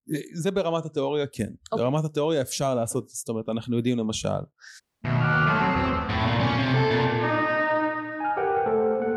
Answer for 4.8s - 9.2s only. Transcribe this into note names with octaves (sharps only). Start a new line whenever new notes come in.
D#2 B2 A3
G5 D6 F6 F#6
F#3 A3 C#5 A5 C6 D#6
F#3 C4 C#5
E2 B4 E6
A2
A#2
C#4
C3
A4
A#2
D#4
G#5 F6
G4 A#4 B4 F#5 G5
A3 A4 C5
A#3 F#5